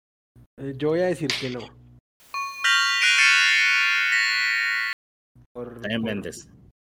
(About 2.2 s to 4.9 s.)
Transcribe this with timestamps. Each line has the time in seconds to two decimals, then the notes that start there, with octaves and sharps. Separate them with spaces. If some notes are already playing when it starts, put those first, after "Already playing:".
2.34 C#6
2.64 F6 G6 A#6 B6 F7 F#7
3.01 F#6 A#6 C7 D7 D#7 F7
3.18 F6 A6 C7 C#7 D#7 E7
3.49 B6
4.12 A#6 B6